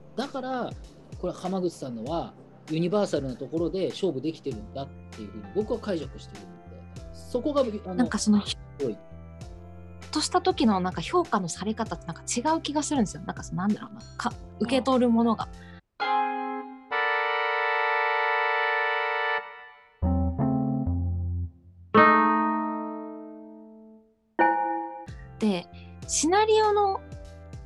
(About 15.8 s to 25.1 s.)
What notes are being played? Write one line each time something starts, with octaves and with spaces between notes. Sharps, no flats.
C4 F4 G#4 F6
A4 A#4 D5 F#5 A5 B5
E2 F#3 B3 C4
C#3 A3 B3 C4
F2
A3 D#4
E4 C5 G#5